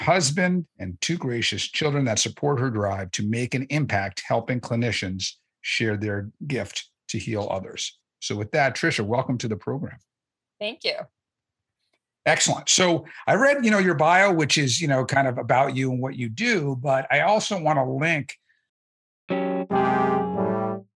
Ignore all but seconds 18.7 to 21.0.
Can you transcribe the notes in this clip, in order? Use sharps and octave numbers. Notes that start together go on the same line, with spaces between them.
F#3 C#4 G4
F#2 C3 G#3 G4 G#4
A2 G3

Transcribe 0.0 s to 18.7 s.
husband and two gracious children that support her drive to make an impact helping clinicians share their gift to heal others. So, with that, Trisha, welcome to the program. Thank you. Excellent. So I read, you know, your bio, which is, you know, kind of about you and what you do, but I also want to link